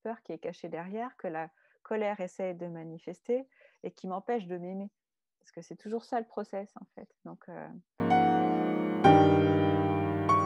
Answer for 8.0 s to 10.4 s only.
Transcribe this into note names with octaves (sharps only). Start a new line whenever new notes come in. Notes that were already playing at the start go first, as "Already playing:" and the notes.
Already playing: G#2 F3 A#3 C#4
F#5
G2 D#3 G3 G5
C#6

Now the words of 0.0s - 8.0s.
peur qui est cachée derrière, que la colère essaie de manifester et qui m'empêche de m'aimer. Parce que c'est toujours ça le process en fait. Donc, euh,